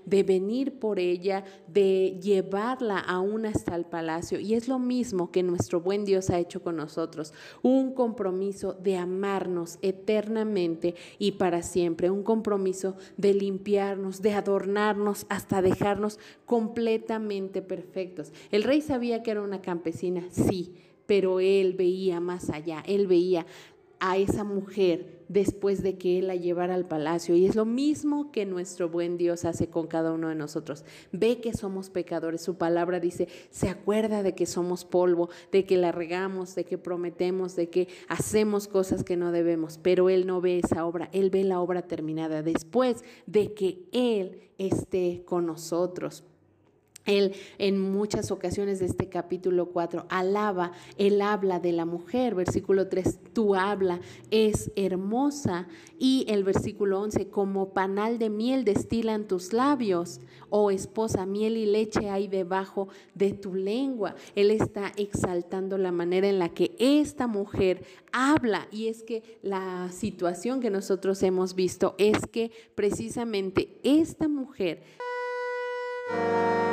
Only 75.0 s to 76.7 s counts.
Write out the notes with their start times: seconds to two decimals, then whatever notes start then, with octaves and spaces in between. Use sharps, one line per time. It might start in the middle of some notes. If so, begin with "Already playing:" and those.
Already playing: B4
76.08 G#2 F#3 A#3 A#4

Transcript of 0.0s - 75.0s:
de venir por ella, de llevarla aún hasta el palacio. Y es lo mismo que nuestro buen Dios ha hecho con nosotros, un compromiso de amarnos eternamente y para siempre, un compromiso de limpiarnos, de adornarnos hasta dejarnos completamente perfectos. El rey sabía que era una campesina, sí pero él veía más allá, él veía a esa mujer después de que él la llevara al palacio. Y es lo mismo que nuestro buen Dios hace con cada uno de nosotros. Ve que somos pecadores. Su palabra dice, se acuerda de que somos polvo, de que la regamos, de que prometemos, de que hacemos cosas que no debemos. Pero Él no ve esa obra, Él ve la obra terminada después de que Él esté con nosotros. Él en muchas ocasiones de este capítulo 4 alaba, él habla de la mujer, versículo 3, tu habla es hermosa. Y el versículo 11, como panal de miel destilan tus labios, oh esposa, miel y leche hay debajo de tu lengua. Él está exaltando la manera en la que esta mujer habla. Y es que la situación que nosotros hemos visto es que precisamente esta mujer